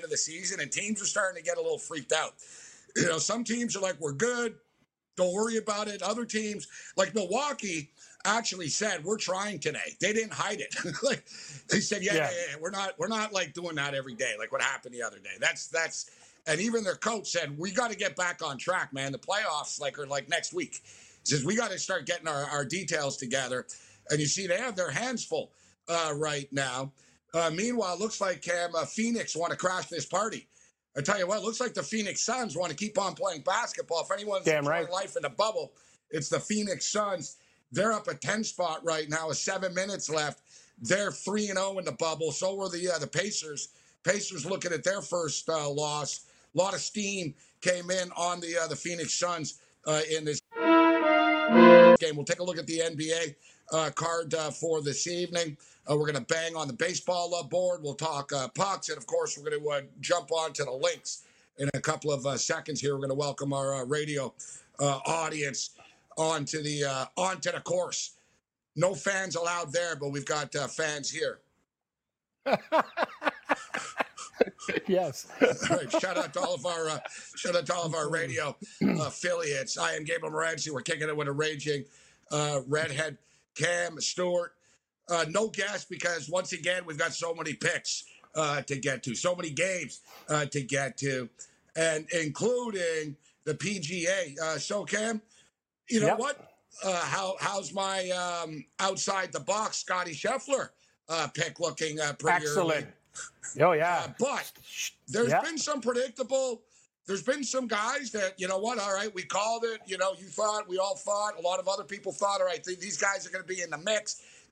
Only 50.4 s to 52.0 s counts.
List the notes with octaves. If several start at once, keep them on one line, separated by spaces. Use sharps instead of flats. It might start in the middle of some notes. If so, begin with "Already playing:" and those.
E4 A#4
D#4 F5
F3 A#3 E4 F4 B4 C5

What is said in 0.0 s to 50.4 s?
of the season, and teams are starting to get a little freaked out. You know, some teams are like, we're good, don't worry about it. Other teams, like Milwaukee, actually said, we're trying today. They didn't hide it. like they said, yeah, yeah. Yeah, yeah, we're not, we're not like doing that every day, like what happened the other day. That's, that's, and even their coach said, we got to get back on track, man. The playoffs, like, are like next week He says we got to start getting our, our details together. And you see, they have their hands full uh, right now. Uh, meanwhile, it looks like Cam uh, Phoenix want to crash this party. I tell you what, it looks like the Phoenix Suns want to keep on playing basketball. If anyone's Damn right. life in a bubble, it's the Phoenix Suns. They're up a 10 spot right now with seven minutes left. They're 3 and 0 in the bubble. So were the uh, the Pacers. Pacers looking at their first uh, loss. A lot of steam came in on the uh, the Phoenix Suns uh, in this